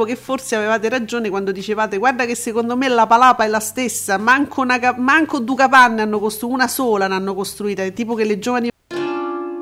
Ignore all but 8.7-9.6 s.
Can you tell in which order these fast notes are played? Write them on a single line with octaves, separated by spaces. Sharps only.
F4 C#4 D4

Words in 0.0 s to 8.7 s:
che forse avevate ragione quando dicevate guarda che secondo me la palapa è la stessa, manco, una, manco due capanne hanno costruito, una sola ne hanno costruita, è tipo che le giovani